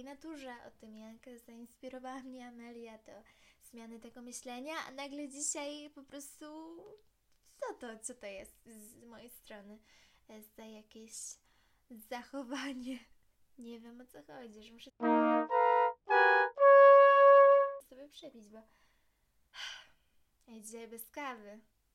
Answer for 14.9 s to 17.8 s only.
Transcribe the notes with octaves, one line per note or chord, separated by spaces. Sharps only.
A#3 D#4
A4 B4 F5 A#5
F#4 G4 A#4 B4 G#5
C#5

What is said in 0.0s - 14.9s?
naturze, o tym, jak zainspirowała mnie Amelia do zmiany tego myślenia, a nagle dzisiaj po prostu co to, co to jest z mojej strony e, za jakieś zachowanie. Nie wiem o co chodzi, że muszę